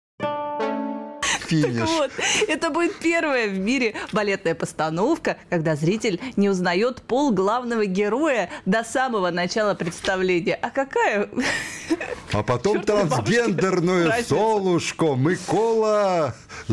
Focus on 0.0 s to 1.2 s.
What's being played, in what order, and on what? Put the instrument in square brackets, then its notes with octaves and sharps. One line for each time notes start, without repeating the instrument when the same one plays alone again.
[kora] D4 D5
[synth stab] A3 C#4